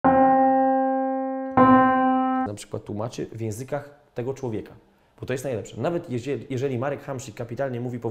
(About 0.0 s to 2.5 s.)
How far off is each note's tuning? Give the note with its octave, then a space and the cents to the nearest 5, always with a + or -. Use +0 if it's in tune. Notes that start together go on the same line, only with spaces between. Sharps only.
C4 +20
C4 -15